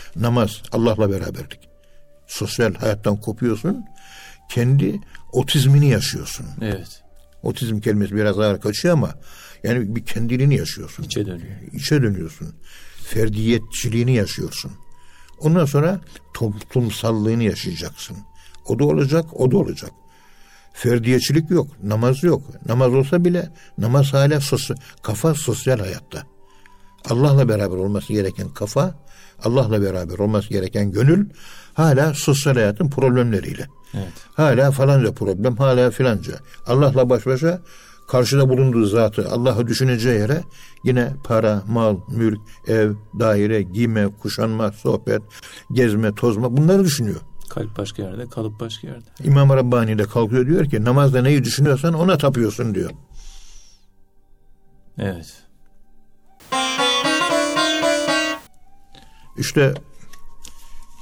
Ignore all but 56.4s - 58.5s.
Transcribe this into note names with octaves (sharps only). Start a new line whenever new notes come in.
A#3 C4
B3 C#4
C#4 D#4
F4
D4 E4
D#4 F4
D4 E4
C#4 D#4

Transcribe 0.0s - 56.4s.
namaz Allah'la beraberlik. Sosyal hayattan kopuyorsun. Kendi otizmini yaşıyorsun. Evet. Otizm kelimesi biraz ağır kaçıyor ama yani bir kendiliğini yaşıyorsun. İçe dönüyor. İçe dönüyorsun. Ferdiyetçiliğini yaşıyorsun. Ondan sonra toplumsallığını yaşayacaksın. O da olacak, o da olacak. Ferdiyetçilik yok, namaz yok. Namaz olsa bile namaz hala sosyal, kafa sosyal hayatta. Allah'la beraber olması gereken kafa Allah'la beraber olması gereken gönül hala sosyal hayatın problemleriyle. Evet. Hala falanca problem, hala filanca. Allah'la baş başa karşıda bulunduğu zatı Allah'ı düşüneceği yere yine para, mal, mülk, ev, daire, giyme, kuşanma, sohbet, gezme, tozma bunları düşünüyor. Kalp başka yerde, kalıp başka yerde. İmam Rabbani de kalkıyor diyor ki namazda neyi düşünüyorsan ona tapıyorsun diyor. Evet.